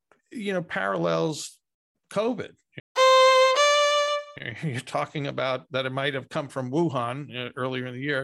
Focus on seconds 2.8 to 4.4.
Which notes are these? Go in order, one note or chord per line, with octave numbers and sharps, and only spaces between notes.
C5
D5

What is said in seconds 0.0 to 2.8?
you know, parallels COVID.